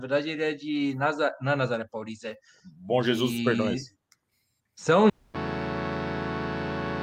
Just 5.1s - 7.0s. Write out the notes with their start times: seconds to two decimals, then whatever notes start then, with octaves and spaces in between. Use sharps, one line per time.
5.34 E2 C#3 F#3 A3